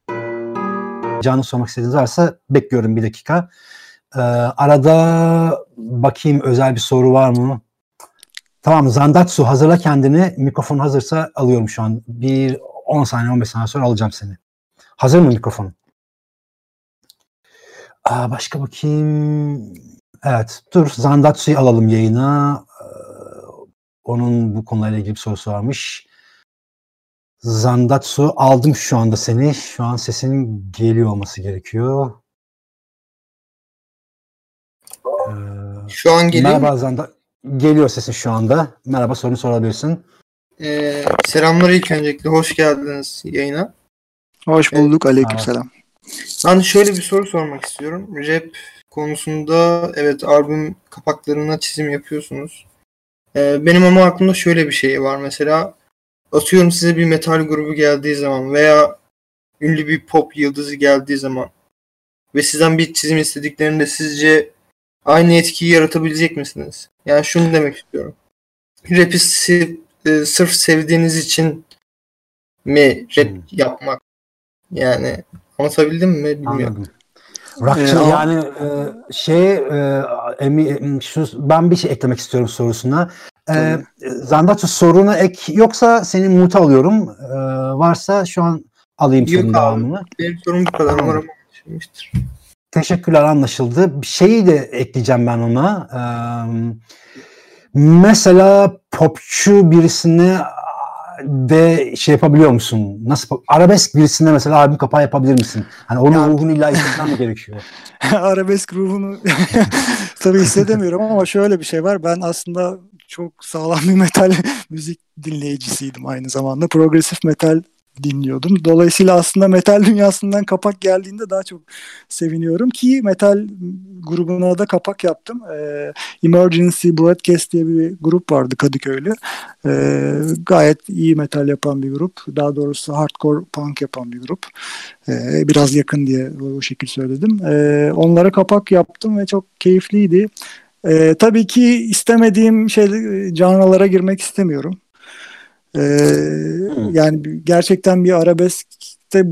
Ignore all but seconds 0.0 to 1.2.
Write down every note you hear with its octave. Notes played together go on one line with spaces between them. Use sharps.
A#2 B4
G3 G#4
A#2 A#4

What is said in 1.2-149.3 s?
canlı sormak istediğiniz varsa bekliyorum bir dakika. E, arada bakayım özel bir soru var mı? Tamam Zandatsu hazırla kendini. Mikrofon hazırsa alıyorum şu an. Bir 10 saniye 15 saniye sonra alacağım seni. Hazır mı mikrofon? Aa, başka bakayım. Evet dur Zandatsu'yu alalım yayına. Onun bu konuyla ilgili bir sorusu varmış. Zandatsu aldım şu anda seni. Şu an sesin geliyor olması gerekiyor. Şu an geliyor Merhaba Zandat. Geliyor sesin şu anda. Merhaba sorunu sorabilirsin. Ee, selamlar ilk öncelikle. Hoş geldiniz yayına. Hoş bulduk. Evet. Aleykümselam. Ben şöyle bir soru sormak istiyorum. Rap konusunda evet albüm kapaklarına çizim yapıyorsunuz. Ee, benim ama aklımda şöyle bir şey var. Mesela atıyorum size bir metal grubu geldiği zaman veya ünlü bir pop yıldızı geldiği zaman ve sizden bir çizim istediklerinde sizce aynı etkiyi yaratabilecek misiniz? Yani şunu demek istiyorum. Rap'i e, sırf sevdiğiniz için mi rap hmm. yapmak? Yani anlatabildim mi bilmiyorum. Anladım. Rockçı ee, yani e, şey e, emi, şu ben bir şey eklemek istiyorum sorusuna. E, Zandatçı soruna ek yoksa senin muta alıyorum. E, varsa şu an alayım Yok senin devamını. Benim sorum bu kadar. Umarım anlaşılmıştır. Teşekkürler anlaşıldı. Şeyi de ekleyeceğim ben ona. E, mesela popçu birisine de şey yapabiliyor musun? Nasıl arabesk birisinde mesela albüm kapağı yapabilir misin? Hani onun ya, ruhunu illa hissetmen mi gerekiyor? arabesk ruhunu tabii hissedemiyorum ama şöyle bir şey var. Ben aslında çok sağlam bir metal müzik dinleyicisiydim aynı zamanda. Progresif metal dinliyordum. Dolayısıyla aslında metal dünyasından kapak geldiğinde daha çok seviniyorum ki metal grubuna da kapak yaptım. Ee, Emergency Broadcast diye bir grup vardı Kadıköy'lü. Ee, gayet iyi metal yapan bir grup. Daha doğrusu hardcore punk yapan bir grup. Ee, biraz yakın diye o şekilde söyledim. Ee, onlara kapak yaptım ve çok keyifliydi. Ee, tabii ki istemediğim şey canlılara girmek istemiyorum. Ee, yani gerçekten bir arabeskte